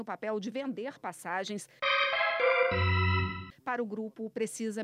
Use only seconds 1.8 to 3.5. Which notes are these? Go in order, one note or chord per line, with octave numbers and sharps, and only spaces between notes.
C#5 C6 D6 D#6 G6 A#6
E5 G#5 C6
B4 C5 F5 D6
F#2 B5 E6